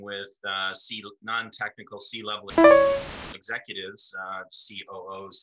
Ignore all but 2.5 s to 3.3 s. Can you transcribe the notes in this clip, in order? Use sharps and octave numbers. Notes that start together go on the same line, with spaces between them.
E4
D5
C#5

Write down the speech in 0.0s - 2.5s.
with uh, C non-technical C-level